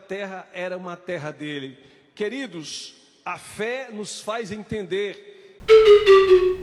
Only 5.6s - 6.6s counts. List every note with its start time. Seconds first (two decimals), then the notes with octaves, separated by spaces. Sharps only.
5.69 A4
5.86 G#4
6.07 G4
6.28 F#4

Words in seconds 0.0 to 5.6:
terra era uma terra dele. Queridos, a fé nos faz entender,